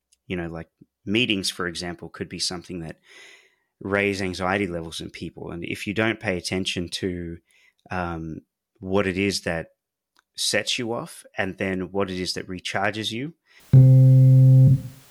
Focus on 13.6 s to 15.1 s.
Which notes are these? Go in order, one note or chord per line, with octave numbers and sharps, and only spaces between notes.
C3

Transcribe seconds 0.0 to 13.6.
you know like meetings for example could be something that raise anxiety levels in people. And if you don't pay attention to um, what it is that sets you off and then what it is that recharges you,